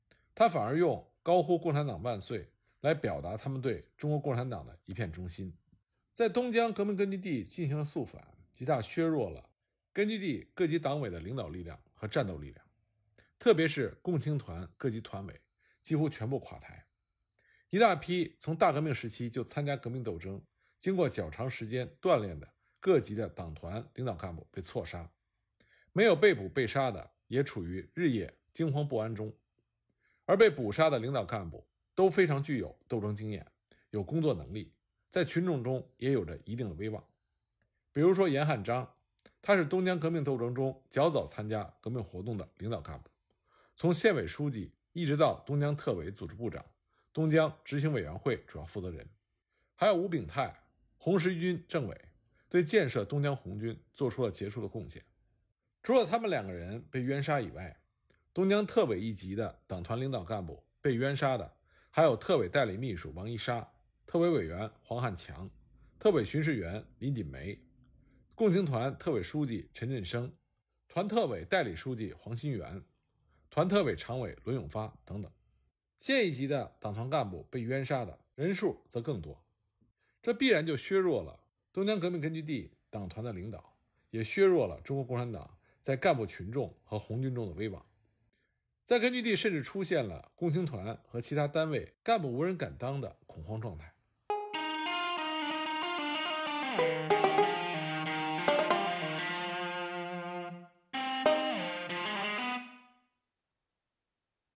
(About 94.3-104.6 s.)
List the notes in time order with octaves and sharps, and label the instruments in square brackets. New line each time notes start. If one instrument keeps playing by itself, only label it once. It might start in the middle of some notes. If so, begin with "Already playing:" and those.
Already playing: [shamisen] G#4
[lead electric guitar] D#4
F4
D#4
D4
D#4
D#4
F4
D4
D#4
F4
D#4
D4
C4
[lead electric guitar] D#3 [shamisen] B4
[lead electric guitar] D#3 [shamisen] G#4
[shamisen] G4
[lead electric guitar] F3 [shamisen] G#4
[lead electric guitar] D#3
D#3
F3
[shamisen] D4
D#4
[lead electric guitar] G3 [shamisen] F4
[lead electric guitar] F3
D#3
F3
C4
[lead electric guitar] C4 [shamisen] D#4
[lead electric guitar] F3
F3
G#3
G3
G#3
B3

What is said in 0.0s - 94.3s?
他反而用高呼“共产党万岁”来表达他们对中国共产党的一片忠心。在东江革命根据地进行了肃反，极大削弱了根据地各级党委的领导力量和战斗力量，特别是共青团各级团委几乎全部垮台。一大批从大革命时期就参加革命斗争、经过较长时间锻炼的各级的党团领导干部被错杀，没有被捕被杀的也处于日夜惊慌不安中，而被捕杀的领导干部都非常具有斗争经验、有工作能力，在群众中也有着一定的威望。比如说严汉章，他是东江革命斗争中较早参加革命活动的领导干部，从县委书记一直到东江特委组织部长。东江执行委员会主要负责人，还有吴炳泰，红十军政委，对建设东江红军做出了杰出的贡献。除了他们两个人被冤杀以外，东江特委一级的党团领导干部被冤杀的还有特委代理秘书王一沙、特委委员黄汉强、特委巡视员林锦梅、共青团特委书记陈振生、团特委代理书记黄新元、团特委常委伦永发等等。县一级的党团干部被冤杀的人数则更多，这必然就削弱了东江革命根据地党团的领导，也削弱了中国共产党在干部群众和红军中的威望。在根据地甚至出现了共青团和其他单位干部无人敢当的恐慌状态，